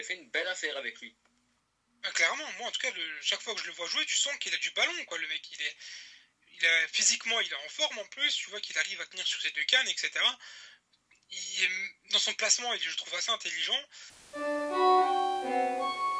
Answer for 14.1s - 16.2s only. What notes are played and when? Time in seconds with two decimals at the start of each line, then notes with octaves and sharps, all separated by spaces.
14.34 D4 D5
14.71 F#4 B5
15.03 G5
15.43 B3 C4
15.80 C#6